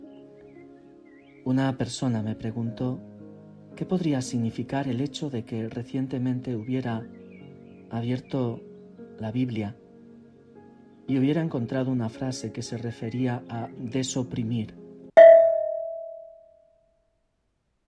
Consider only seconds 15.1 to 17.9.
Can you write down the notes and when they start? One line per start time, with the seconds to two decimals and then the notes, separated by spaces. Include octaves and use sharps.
15.17 D#5 E5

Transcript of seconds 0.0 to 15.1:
Una persona me preguntó qué podría significar el hecho de que recientemente hubiera abierto la Biblia y hubiera encontrado una frase que se refería a desoprimir